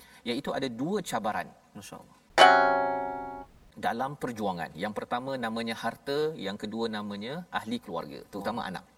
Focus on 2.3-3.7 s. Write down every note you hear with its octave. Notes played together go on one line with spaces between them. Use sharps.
C3 F#3 C#4 F#5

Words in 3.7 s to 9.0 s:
dalam perjuangan. Yang pertama namanya harta, yang kedua namanya ahli keluarga, terutama anak.